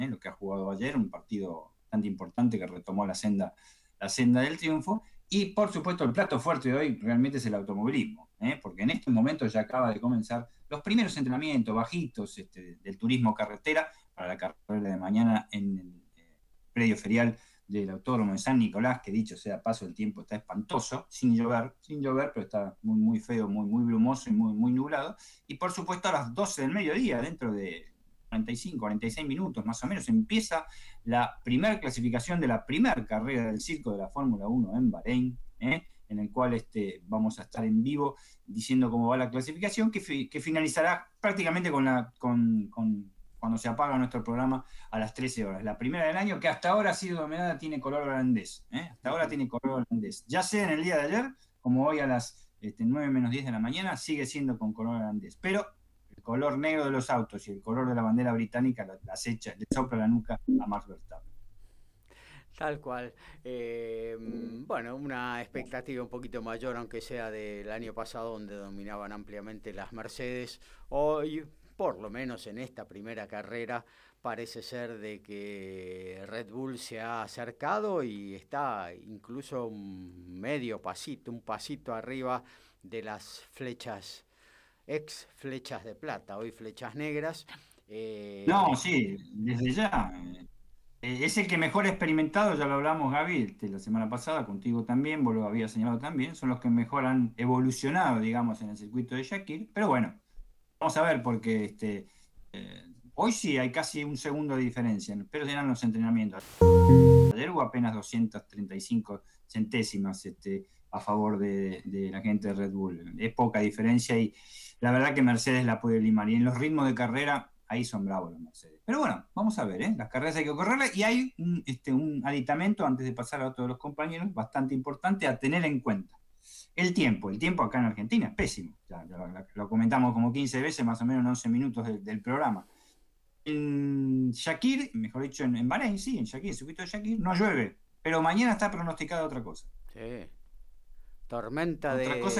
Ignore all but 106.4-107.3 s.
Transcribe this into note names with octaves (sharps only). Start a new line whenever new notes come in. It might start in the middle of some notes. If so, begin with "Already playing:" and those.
F2 A#4
C3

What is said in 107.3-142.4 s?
Ayer hubo apenas 235 centésimas este, a favor de, la gente de Red Bull. Es poca diferencia y la verdad que Mercedes la puede limar. Y en los ritmos de carrera, ahí son bravos los Mercedes. Pero bueno, vamos a ver, ¿eh? las carreras hay que correrlas y hay un, este, un aditamento, antes de pasar a otro de los compañeros, bastante importante a tener en cuenta. El tiempo, el tiempo acá en Argentina es pésimo. lo, comentamos como 15 veces, más o menos en 11 minutos del, programa. En Shakir, mejor dicho, en, Bahrein, sí, en Shakir, el circuito de Shakir, no llueve, pero mañana está pronosticada otra cosa. Sí. Tormenta de,